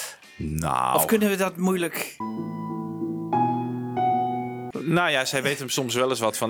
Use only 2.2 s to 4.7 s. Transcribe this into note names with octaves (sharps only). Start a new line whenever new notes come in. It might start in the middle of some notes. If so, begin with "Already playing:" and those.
Already playing: A2 B5
E3
A2
E3
B2 G#5
B2 F#5